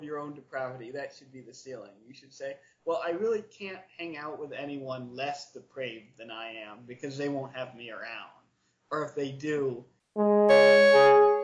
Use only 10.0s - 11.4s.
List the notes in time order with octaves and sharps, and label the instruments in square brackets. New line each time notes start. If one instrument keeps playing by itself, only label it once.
[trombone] G#3
[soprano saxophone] C#5
[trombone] G#4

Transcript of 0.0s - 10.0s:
your own depravity, that should be the ceiling. You should say, well, I really can't hang out with anyone less depraved than I am because they won't have me around. Or if they do,